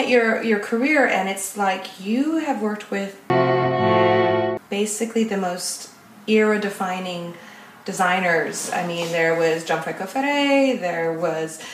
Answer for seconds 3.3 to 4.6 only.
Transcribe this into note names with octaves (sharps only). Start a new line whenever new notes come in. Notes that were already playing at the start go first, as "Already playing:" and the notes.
Already playing: C3 F3 A3 F#4
A2 F3 A3 F#4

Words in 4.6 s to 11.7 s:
basically the most era-defining designers. I mean, there was Gianfranco Ferré, there was